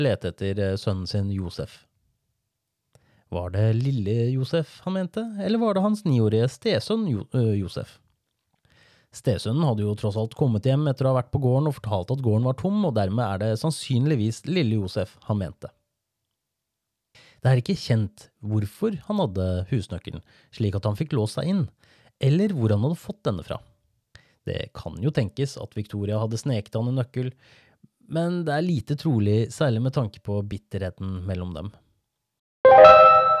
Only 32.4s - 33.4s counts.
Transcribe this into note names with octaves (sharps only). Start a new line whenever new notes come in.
C5
G5
D#5
E6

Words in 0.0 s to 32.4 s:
lete etter eh, sønnen sin Josef. Var det lille Josef han mente, eller var det hans niårige stesønn jo Josef? Stesønnen hadde jo tross alt kommet hjem etter å ha vært på gården og fortalt at gården var tom, og dermed er det sannsynligvis lille Josef han mente. Det er ikke kjent hvorfor han hadde husnøkkelen, slik at han fikk låst seg inn, eller hvor han hadde fått denne fra. Det kan jo tenkes at Victoria hadde sneket han en nøkkel, men det er lite trolig, særlig med tanke på bitterheten mellom dem.